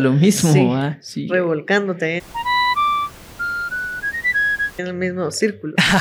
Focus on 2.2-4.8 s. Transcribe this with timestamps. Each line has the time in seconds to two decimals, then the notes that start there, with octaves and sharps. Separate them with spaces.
2.34 A#5
2.44 B5
2.76 D6
3.39 F6
3.71 F#6
4.02 G#6
4.13 A#6
4.24 B6
4.34 G#6
4.59 G#6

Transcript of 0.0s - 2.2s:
lo mismo. Sí, Revolcándote